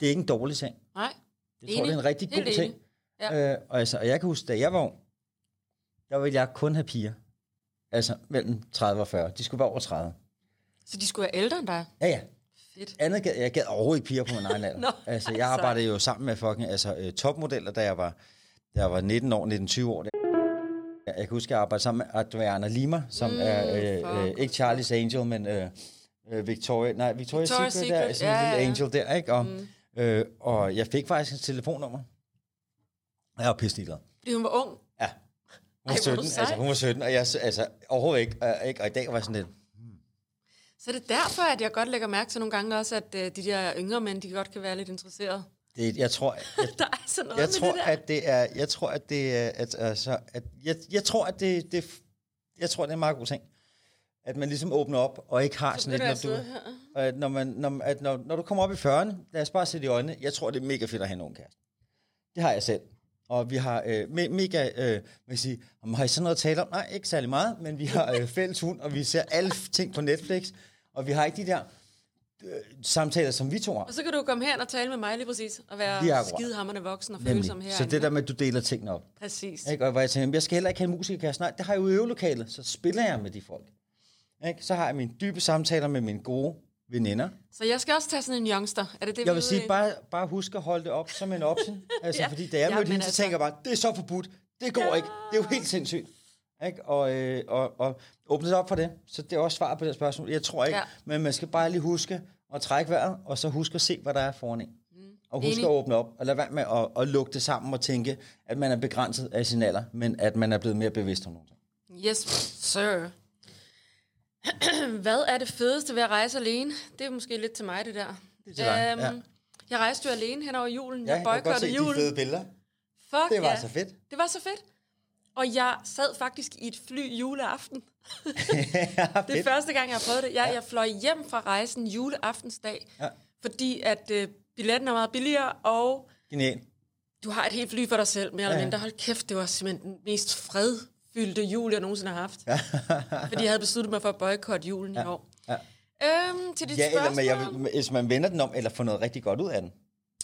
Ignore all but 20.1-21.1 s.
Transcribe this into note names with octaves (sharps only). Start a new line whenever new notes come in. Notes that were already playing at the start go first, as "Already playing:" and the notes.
G#4
F4
E4